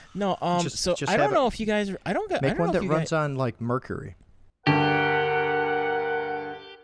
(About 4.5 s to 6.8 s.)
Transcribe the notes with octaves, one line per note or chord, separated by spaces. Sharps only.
D2 G2 G4 A#4 F#5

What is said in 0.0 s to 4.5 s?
No, um, Just- so just I don't it- know if you guys. I don't. I don't one know that if you runs guys, on like mercury.